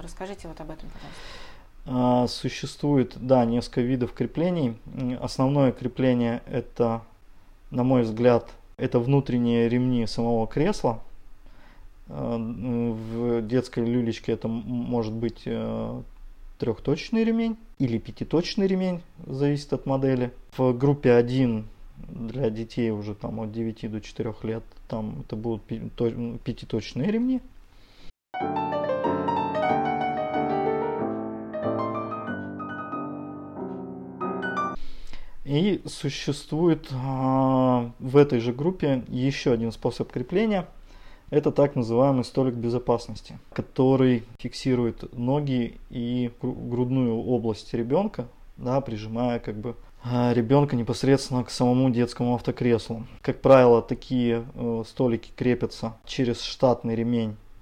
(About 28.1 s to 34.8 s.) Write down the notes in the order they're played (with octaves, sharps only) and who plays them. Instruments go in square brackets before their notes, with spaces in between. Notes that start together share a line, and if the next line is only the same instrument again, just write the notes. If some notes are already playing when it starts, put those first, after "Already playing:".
[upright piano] F#5
F#2 D3 A3 G5
A5
D5
D5
C5
F#2 D3 A3 A#5
A#5
A5
D#5
F#5
D#2 D3 A3 G5
F#5
F#5
D#5
D#2 D3 A3 F#5
G4
A4
A#4
A1 A2 A3 C4
D#5
A1 A2 A3 C4 D5
C6
D6
D#6
G1 G2 D3 F#6
D#6
F#6
D#6
G1 G2 D3 D#6
C2 C3 F#3
C2 C3 F#3 D#6
F#6
D6